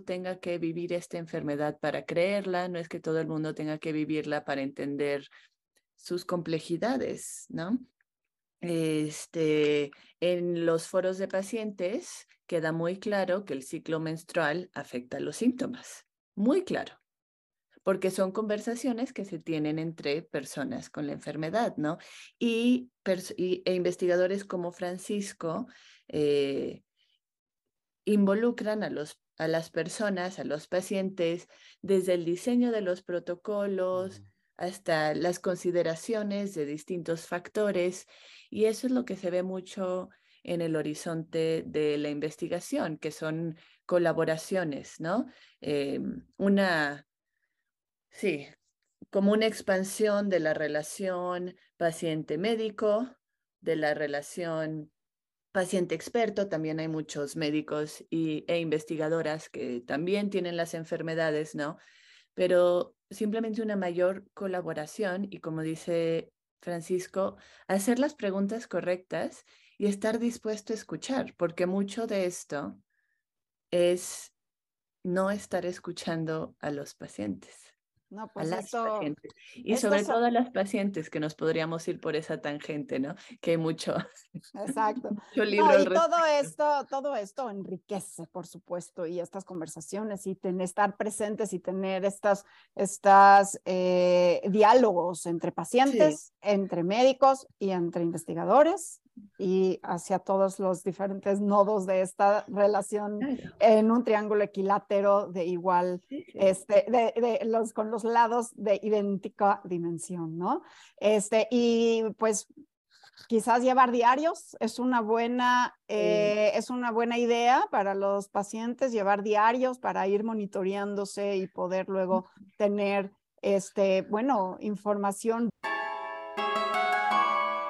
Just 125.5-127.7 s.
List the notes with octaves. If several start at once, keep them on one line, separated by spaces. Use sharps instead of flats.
E4 G#4 C#5 A5
G#4 C#5 E5
E5
F#5
G#5
E4 B4 D5 C#6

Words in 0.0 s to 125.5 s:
tenga que vivir esta enfermedad para creerla, no es que todo el mundo tenga que vivirla para entender sus complejidades, ¿no? Este, en los foros de pacientes queda muy claro que el ciclo menstrual afecta los síntomas, muy claro, porque son conversaciones que se tienen entre personas con la enfermedad, ¿no? Y, e investigadores como Francisco eh, involucran a los a las personas, a los pacientes, desde el diseño de los protocolos, hasta las consideraciones de distintos factores y eso es lo que se ve mucho en el horizonte de la investigación, que son colaboraciones, ¿no? Em, una, sí, como una expansión de la relación paciente-médico, de la relación paciente-experto, también hay muchos médicos y, e investigadoras que también tienen las enfermedades, ¿no? Pero simplemente una mayor colaboración y como dice Francisco, hacer las preguntas correctas y estar dispuesto a escuchar, porque mucho de esto es no estar escuchando a los pacientes. No, pues esto, Y sobre todo a las pacientes que nos podríamos ir por esa tangente, ¿no? Que hay mucho. Exacto. y todo esto, todo esto enriquece, por supuesto, y estas conversaciones y estar presentes y tener estas, estas eh, diálogos entre pacientes, entre médicos y entre investigadores y hacia todos los diferentes nodos de esta relación en un triángulo equilátero de igual, este, de, los, con los lados de idéntica dimensión, ¿no? Este, y pues quizás llevar diarios es una buena, eh, es una buena idea para los pacientes, llevar diarios para ir monitoreándose y poder luego tener, este, bueno, información,